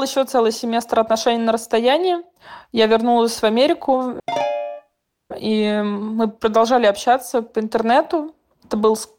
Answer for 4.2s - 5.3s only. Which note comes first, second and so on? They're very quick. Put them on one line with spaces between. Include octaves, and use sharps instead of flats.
F5 A#5 D5 G#5